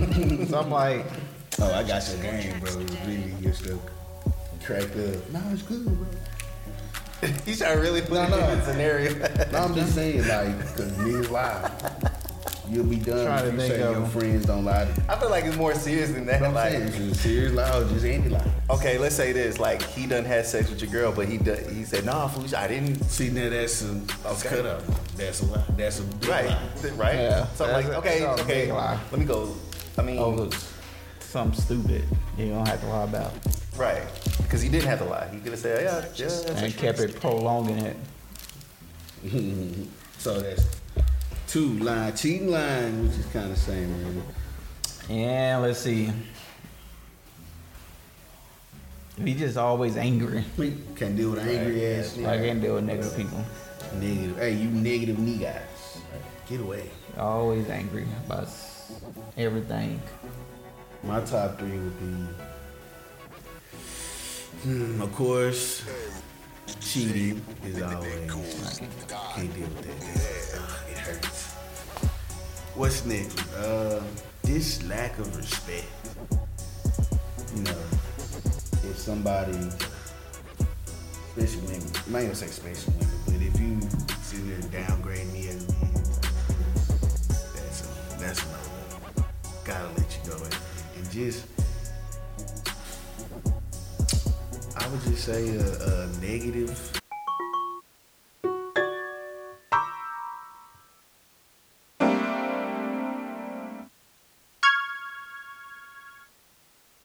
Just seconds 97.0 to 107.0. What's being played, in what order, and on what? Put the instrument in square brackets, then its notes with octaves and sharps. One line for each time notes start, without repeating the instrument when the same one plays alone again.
[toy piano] G#5
C#6
F4
C#6
[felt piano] F#4
F#4 D5 G#6 A6
A#5 B5 C#6 D6 E6 G6
[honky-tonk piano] G3 A3 A#3 C4 D4
[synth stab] C#6 F6 G#6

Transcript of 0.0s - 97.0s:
so I'm like, Oh, I got your game, bro. Really gets stuff cracked up. No, it's good, bro. He's trying to really put No, it no. in a scenario. No, I'm just saying, like, cause niggas lie. You'll be done if to you think say your friends don't lie. to you. I feel like it's more serious than that. I'm Like, saying, it's a serious lie or just any lie. okay, let's say this: like he done had sex with your girl, but he do, he said, "Nah, fool, I didn't." See, now that's a that's Okay. cut up. That's a lie. That's a big Right, lie. th- right. Yeah, So I'm like, a- okay, okay, lie. let me go. I mean, oh, something stupid. You don't have to lie about. Right, because he didn't have to lie. He could have said, "Yeah, yeah." that's And kept it prolonging it. so that's two line, cheating line, which is kind of same, really. And let's see. He just always angry. Can't deal with angry ass I nigga. can't deal with negative people. Negative. Hey, you negative niggas. Get away. Always angry about everything. my top three would be, hmm, of course, cheating is always can't deal with that. Ugh, it hurts. What's next? Uh, this lack of respect. You know, if somebody, especially women, I might even say especially women, but if you sit there and downgrade me as a man, that's a that's no. Gotta let you go and, and just. Say a, a negative,